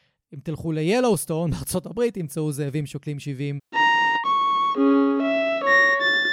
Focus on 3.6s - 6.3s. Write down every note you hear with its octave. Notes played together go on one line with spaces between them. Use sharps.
A#5
C#6
C#4 G#4
E5
C#5 A#6
A6